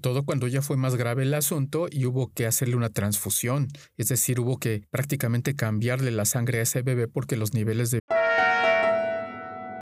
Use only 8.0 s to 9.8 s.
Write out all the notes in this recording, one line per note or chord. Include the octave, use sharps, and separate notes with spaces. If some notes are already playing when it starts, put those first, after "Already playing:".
C#4 F#4 A#4 E5
F#5
E5
E5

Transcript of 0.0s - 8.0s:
todo cuando ya fue más grave el asunto y hubo que hacerle una transfusión, es decir, hubo que prácticamente cambiarle la sangre a ese bebé porque los niveles de